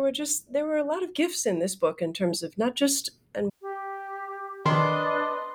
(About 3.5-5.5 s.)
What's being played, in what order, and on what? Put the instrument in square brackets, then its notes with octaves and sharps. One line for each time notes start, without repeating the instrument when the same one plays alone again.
[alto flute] G4
[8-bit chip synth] D#3 [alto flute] D4 [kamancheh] B4 D#5 [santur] C6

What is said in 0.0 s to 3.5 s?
were just, there were a lot of gifts in this book in terms of not just and